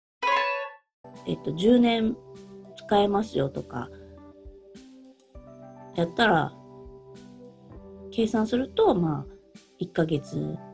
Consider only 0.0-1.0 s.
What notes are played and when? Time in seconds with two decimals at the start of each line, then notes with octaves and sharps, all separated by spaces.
0.23 B4
0.27 C#5
0.32 C6
0.36 A5